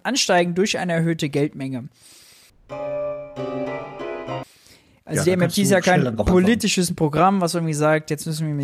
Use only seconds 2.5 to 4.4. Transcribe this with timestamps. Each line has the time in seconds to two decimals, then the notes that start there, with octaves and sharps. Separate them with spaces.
2.69 C#3 C5 D5 G#5
3.36 C#3 C4 F#4 G4 D5
3.66 D3 G4 A4 A#4 E5 G#5
3.81 G3
3.99 E4 F4 G#4 A#4 B4 E5
4.27 C3 E4 C5 D#5 F5 A#5